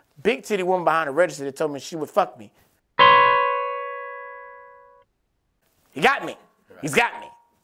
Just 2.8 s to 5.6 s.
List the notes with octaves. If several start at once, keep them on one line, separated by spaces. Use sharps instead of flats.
B4 C#5 C6